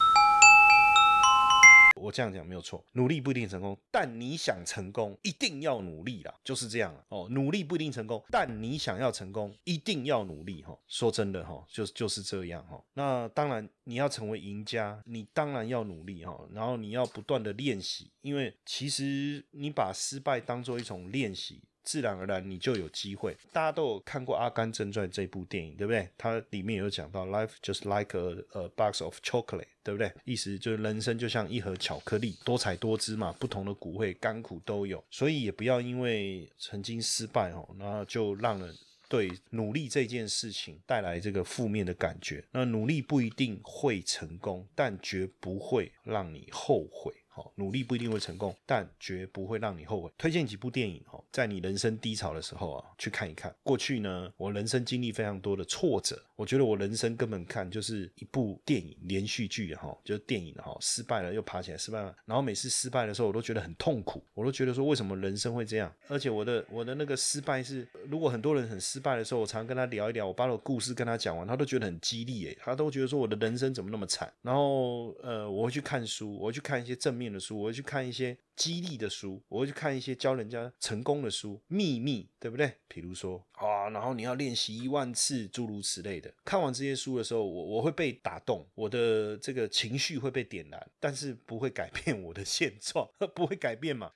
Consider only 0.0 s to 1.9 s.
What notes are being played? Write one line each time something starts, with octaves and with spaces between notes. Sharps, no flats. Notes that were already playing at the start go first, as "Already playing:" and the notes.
Already playing: E6
G#5
G#5 E7
G#5
E6
C6
C6
C7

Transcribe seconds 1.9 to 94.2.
我这样讲没有错，努力不一定成功，但你想成功，一定要努力啦，就是这样了。哦，努力不一定成功，但你想要成功，一定要努力哈。说真的哈，就就是这样哈。那当然，你要成为赢家，你当然要努力哈。然后你要不断的练习，因为其实你把失败当做一种练习。自然而然，你就有机会。大家都有看过《阿甘正传》这部电影，对不对？它里面有讲到，life just like a a box of chocolate，对不对？意思就是人生就像一盒巧克力，多彩多姿嘛，不同的苦味，甘苦都有。所以也不要因为曾经失败哦，那就让人对努力这件事情带来这个负面的感觉。那努力不一定会成功，但绝不会让你后悔。好，努力不一定会成功，但绝不会让你后悔。推荐几部电影哦，在你人生低潮的时候啊，去看一看。过去呢，我人生经历非常多的挫折，我觉得我人生根本看就是一部电影连续剧哈，就是电影哈，失败了又爬起来，失败了，然后每次失败的时候，我都觉得很痛苦，我都觉得说为什么人生会这样？而且我的我的那个失败是，如果很多人很失败的时候，我常跟他聊一聊，我把我的故事跟他讲完，他都觉得很激励诶，他都觉得说我的人生怎么那么惨？然后呃，我会去看书，我会去看一些正面的书，我会去看一些。激励的书，我会去看一些教人家成功的书，秘密，对不对？比如说啊，然后你要练习一万次，诸如此类的。看完这些书的时候，我我会被打动，我的这个情绪会被点燃，但是不会改变我的现状， 不会改变嘛。